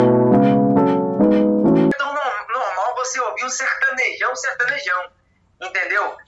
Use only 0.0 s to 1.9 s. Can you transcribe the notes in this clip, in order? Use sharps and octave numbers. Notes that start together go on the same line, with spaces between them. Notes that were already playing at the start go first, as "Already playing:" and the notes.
Already playing: B2 A3 E4 B4
C#3 G#3 B3
F#3 C#4 F#4 A4
G#3 B3 D#4
E3 A3 C#4 F#4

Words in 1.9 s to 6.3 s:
tão normal você ouvir um sertanejão, sertanejão, entendeu?